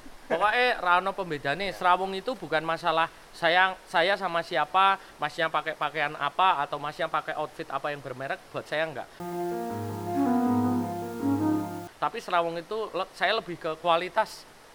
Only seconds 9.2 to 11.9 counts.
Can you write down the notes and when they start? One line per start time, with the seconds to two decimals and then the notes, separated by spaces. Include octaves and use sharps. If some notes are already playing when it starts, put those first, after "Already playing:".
Already playing: F3
9.32 F4
9.51 A#3
9.70 G#2
9.89 F3
10.07 F4
10.15 C#4
10.26 A#3 B3
10.46 G#2
10.64 F3
10.83 F4
11.02 A#3
11.20 G#2 C#4
11.38 F3 D#4
11.58 F4